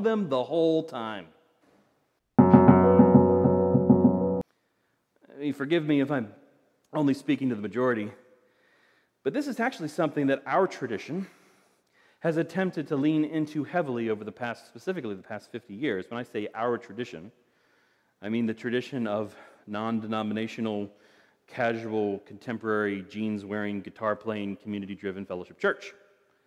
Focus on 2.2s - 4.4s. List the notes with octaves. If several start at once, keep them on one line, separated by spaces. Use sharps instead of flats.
F#2
F#2
F#2
B3
F#2
F#2
B3
F#2
B3
F#2
F#2
F#2
B3